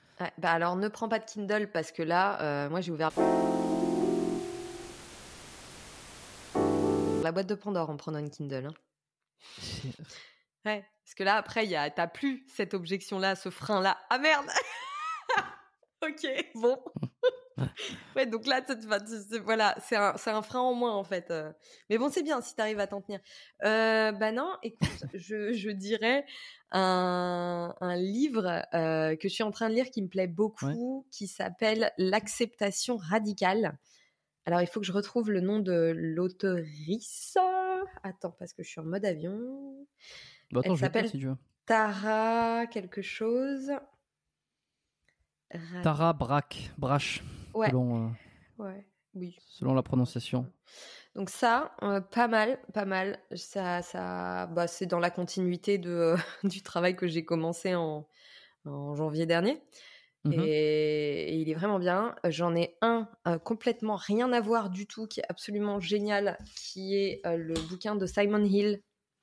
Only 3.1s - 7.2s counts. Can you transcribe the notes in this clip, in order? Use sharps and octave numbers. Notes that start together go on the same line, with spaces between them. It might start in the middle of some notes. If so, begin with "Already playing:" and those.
F3 A3 C4 D#4 E4 F#4
E4
F4
F#4
F4 G4
G2 E3 A3 D4 F#4 G4 A4
G4 A4
A4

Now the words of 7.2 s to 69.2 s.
la boîte de Pandore en prenant une Kindle. Hein. Ouais, parce que là après il y a, t'as plus cette objection-là, ce frein-là. Ah merde. ok, bon. ouais, donc là, tu- voilà, c'est un, c'est un frein en moins en fait. euh. Mais bon, c'est bien si t'arrives à t'en tenir. Euh, bah non, écoute, je, je dirais un, un livre euh, que je suis en train de lire qui me plaît beaucoup, qui s'appelle L'acceptation radicale. Alors, il faut que je retrouve le nom de l'auteurice. Attends, parce que je suis en mode avion. Bah, attends, Elle s'appelle- si tu veux. Tara quelque chose. Ra- Tara Brack, Brash, Ouais, selon, euh, ouais, oui. selon la prononciation. Donc ça, euh, pas mal, pas mal. Ça, ça, bah, c'est dans la continuité de du travail que j'ai commencé en, en janvier dernier. Mhm. Et, et il est vraiment bien. J'en ai un euh, complètement rien à voir du tout, qui est absolument génial, qui est le bouquin de Simon Hill